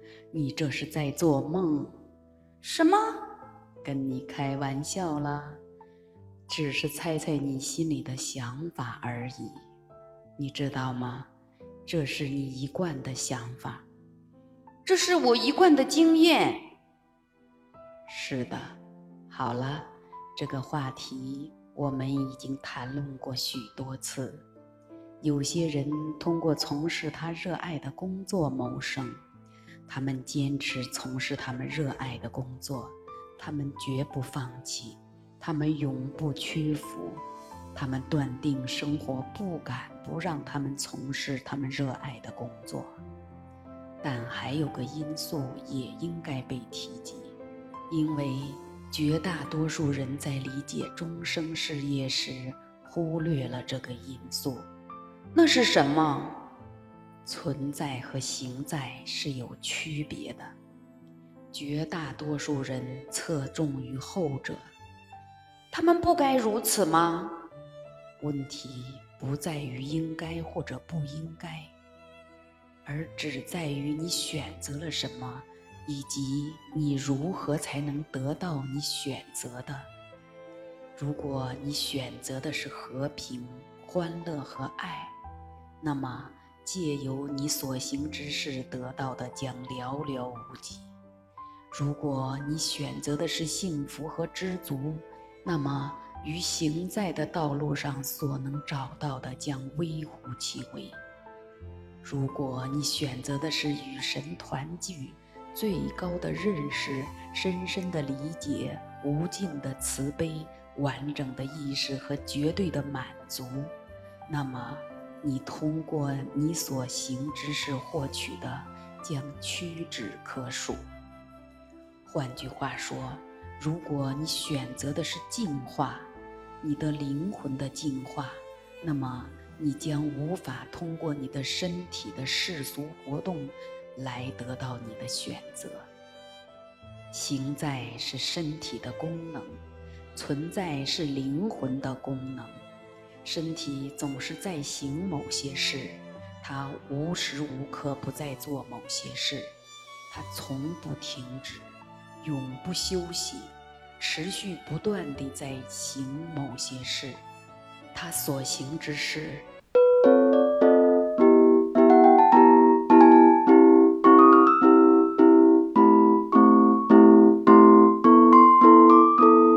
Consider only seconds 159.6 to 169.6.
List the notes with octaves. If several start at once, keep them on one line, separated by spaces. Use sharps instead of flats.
B4
C4 F4 A4 C#5
D5
C4 F4 A4 D#5
B3 E4 G4
B3 E4 G4 E5
F#5
G5
A5
B3 E4 G4 A#5
B3 E4 G4 A5
G#5
A5
C4 E4 G4
C4 E4 G4 C#6
D#6
F6
E6
C4 E4 G4
C4 E4 G4
A3 C4 E4 G4 B5
A3 C4 E4 G4 C#6
A3 C4 E4 G4
A3 C4 E4 G4 C6
B3 E4 A4 C#6
C6
B3 E4 A4 C6
D6
B3 E4 A4 D#6